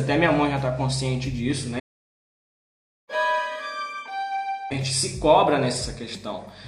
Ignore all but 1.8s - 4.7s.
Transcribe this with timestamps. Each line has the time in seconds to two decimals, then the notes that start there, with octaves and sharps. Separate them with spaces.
3.10 D5 D#5 B5 G6 G#6
3.60 D6 G6
4.07 G5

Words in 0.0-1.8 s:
Até minha mãe já está consciente disso, né?